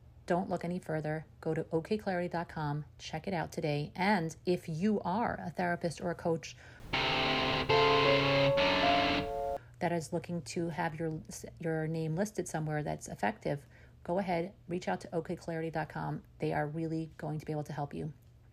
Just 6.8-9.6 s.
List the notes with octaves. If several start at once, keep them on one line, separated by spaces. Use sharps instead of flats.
D2 C3
C#3 A4 C5 F5
C#5 E6
F#2 D3
F5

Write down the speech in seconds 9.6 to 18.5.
that is looking to have your your name listed somewhere that's effective, go ahead, reach out to okclarity.com. They are really going to be able to help you.